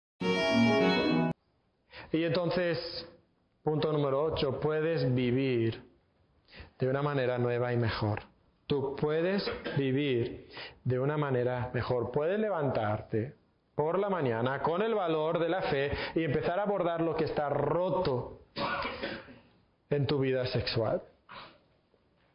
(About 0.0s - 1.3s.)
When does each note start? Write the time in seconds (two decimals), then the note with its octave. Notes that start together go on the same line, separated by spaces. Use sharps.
0.21 F#3 A#4
0.36 C#4 E4
0.51 A#2
0.66 G#3 C#4 E4
0.80 F#3 F#4
0.96 B3 D#4
1.10 E3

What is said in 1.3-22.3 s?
Y entonces, punto número 8, puedes vivir de una manera nueva y mejor. Tú puedes vivir de una manera mejor. Puedes levantarte por la mañana con el valor de la fe y empezar a abordar lo que está roto en tu vida sexual.